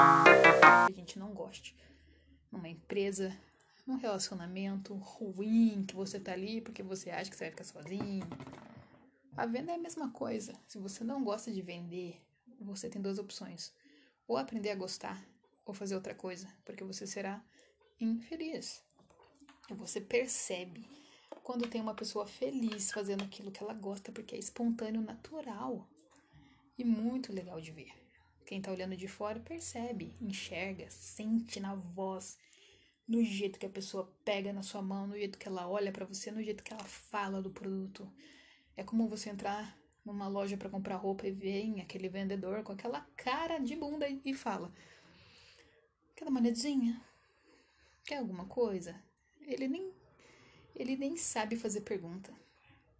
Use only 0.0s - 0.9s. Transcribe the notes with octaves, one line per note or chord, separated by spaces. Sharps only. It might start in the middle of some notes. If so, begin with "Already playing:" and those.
Already playing: C#3 E3
C2 F3 F4
E3 E4
A#2 D#3 F3 D#4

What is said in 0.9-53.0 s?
a gente não goste. Numa empresa, num relacionamento ruim que você tá ali porque você acha que você vai ficar sozinho. A venda é a mesma coisa. Se você não gosta de vender, você tem duas opções: ou aprender a gostar, ou fazer outra coisa, porque você será infeliz. Você percebe quando tem uma pessoa feliz fazendo aquilo que ela gosta, porque é espontâneo, natural e muito legal de ver. Quem tá olhando de fora percebe, enxerga, sente na voz, no jeito que a pessoa pega na sua mão, no jeito que ela olha para você, no jeito que ela fala do produto. É como você entrar numa loja para comprar roupa e ver aquele vendedor com aquela cara de bunda e fala: Quer dar uma? Quer alguma coisa? Ele nem ele nem sabe fazer pergunta.